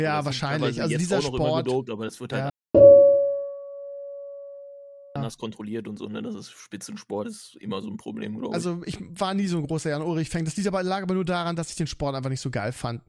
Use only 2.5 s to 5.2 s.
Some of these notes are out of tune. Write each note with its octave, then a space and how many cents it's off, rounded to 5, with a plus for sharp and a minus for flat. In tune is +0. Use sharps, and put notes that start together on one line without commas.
C#5 +25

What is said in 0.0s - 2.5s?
Ja, wahrscheinlich. Also dieser Sport- gedopt, aber das wird halt Ja.